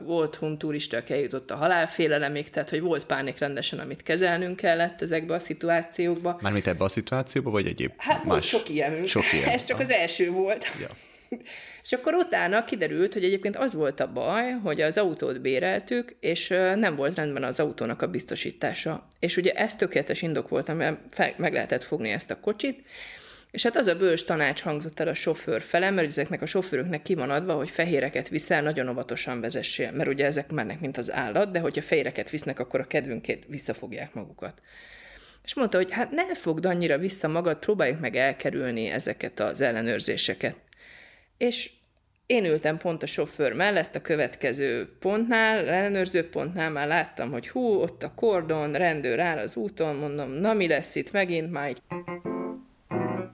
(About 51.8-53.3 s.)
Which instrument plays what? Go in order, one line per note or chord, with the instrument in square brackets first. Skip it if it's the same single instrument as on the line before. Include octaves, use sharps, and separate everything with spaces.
[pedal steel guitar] F3
F3
[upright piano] F3 A3 C4 [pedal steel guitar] F#3
[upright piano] A#2 G3 B3 D#4 F#4 [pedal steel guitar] F3
[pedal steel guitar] E3
F3
F#3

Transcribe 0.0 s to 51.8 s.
Volt hun turista, aki eljutott a halálfélelemig, tehát, hogy volt pánik rendesen, amit kezelnünk kellett ezekbe a szituációkba. Mármint ebbe a szituációba, vagy egyéb Hát más? sok ilyenünk. Sok ilyen. Ez csak az első volt. Ja. És akkor utána kiderült, hogy egyébként az volt a baj, hogy az autót béreltük, és nem volt rendben az autónak a biztosítása. És ugye ez tökéletes indok volt, amivel meg lehetett fogni ezt a kocsit, és hát az a bős tanács hangzott el a sofőr fele, mert ezeknek a sofőröknek ki van adva, hogy fehéreket viszel, nagyon óvatosan vezessél, mert ugye ezek mennek, mint az állat, de hogyha fehéreket visznek, akkor a kedvünkért visszafogják magukat. És mondta, hogy hát ne fogd annyira vissza magad, próbáljuk meg elkerülni ezeket az ellenőrzéseket. És én ültem pont a sofőr mellett a következő pontnál, ellenőrző pontnál már láttam, hogy hú, ott a kordon, rendőr áll az úton, mondom, na mi lesz itt megint, már így